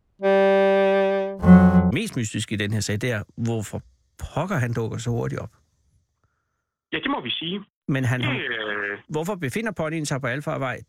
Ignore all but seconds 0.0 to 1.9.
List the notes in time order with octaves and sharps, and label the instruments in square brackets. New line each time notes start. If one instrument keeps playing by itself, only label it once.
[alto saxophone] G3
[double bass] F2 F#3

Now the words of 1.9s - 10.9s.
mest mystiske i den her sag, det er, hvorfor pokker han dukker så hurtigt op. Ja, det må vi sige. Men han har, Øh, hvorfor befinder ponyen sig på Alfarvej?